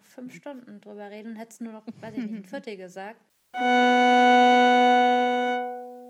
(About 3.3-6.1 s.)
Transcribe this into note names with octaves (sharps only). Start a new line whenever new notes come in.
B3 F#5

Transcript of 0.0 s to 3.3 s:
fünf Stunden drüber reden und hättest nur noch, weiß ich nicht, ein Viertel gesagt.